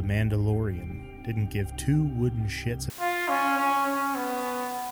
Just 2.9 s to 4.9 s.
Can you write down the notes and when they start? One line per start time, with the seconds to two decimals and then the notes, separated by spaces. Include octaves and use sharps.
3.00 F4
3.28 C#4
3.57 C#4
3.86 C#4
4.15 B3